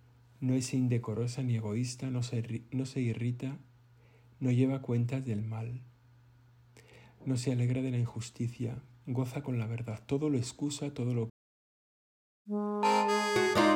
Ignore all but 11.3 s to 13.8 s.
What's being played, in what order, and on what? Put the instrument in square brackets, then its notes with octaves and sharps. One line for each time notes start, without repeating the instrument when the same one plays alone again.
[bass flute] G#3
[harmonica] C4 A#4 [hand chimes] A5
[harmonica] G#4
[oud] F#4
[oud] G#3 D#4 F4 [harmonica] D5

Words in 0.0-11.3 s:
no es indecorosa ni egoísta, no se, no se irrita, no lleva cuentas del mal, no se alegra de la injusticia, goza con la verdad, todo lo excusa, todo lo